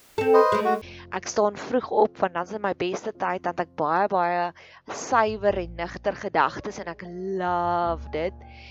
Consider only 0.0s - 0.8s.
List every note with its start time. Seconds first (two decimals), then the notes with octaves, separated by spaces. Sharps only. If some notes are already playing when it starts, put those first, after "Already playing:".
0.18 C4 A4
0.34 B4 C5 D#5
0.52 G#3 A3
0.65 F#4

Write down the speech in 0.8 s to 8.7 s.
Ek staan vroeg op want dan is dit my beste tyd dan ek baie baie suiwer en nugter gedagtes en ek love dit.